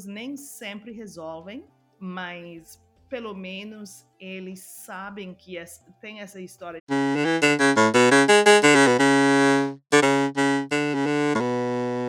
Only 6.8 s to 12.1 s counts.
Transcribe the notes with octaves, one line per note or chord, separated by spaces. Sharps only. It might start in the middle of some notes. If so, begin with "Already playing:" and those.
C#3
D3
E3
D3
C#3
A2
B2
C#3
G#3
G#3
D3
C#3
B2
C#3
D3
C#3
C#3
D3
C#3
D3
A2
B2